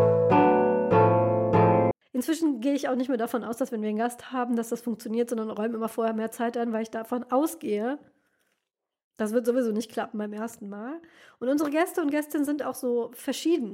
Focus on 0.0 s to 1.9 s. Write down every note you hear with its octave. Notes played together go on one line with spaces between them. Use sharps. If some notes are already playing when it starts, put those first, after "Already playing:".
Already playing: A2 E3 A3
F#3 B3 D4
A2 F3 A3 C#4
A2 F3 G#3 C4